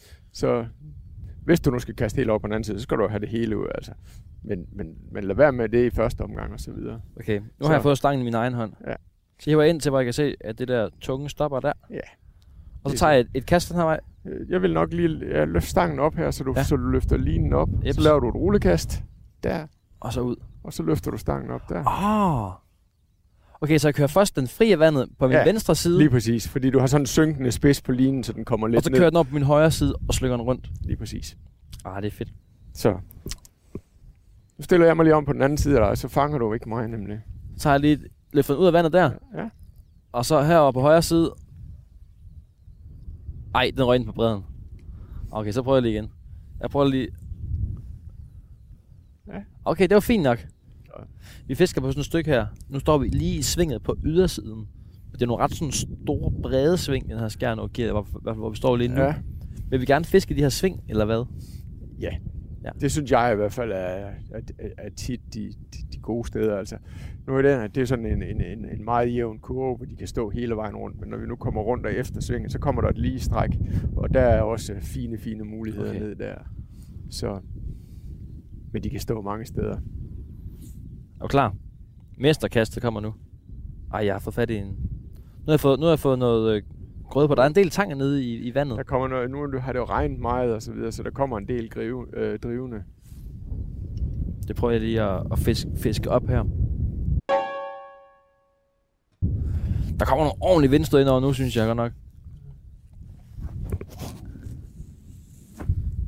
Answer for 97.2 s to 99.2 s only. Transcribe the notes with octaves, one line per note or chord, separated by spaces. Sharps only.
C#5 G5 A5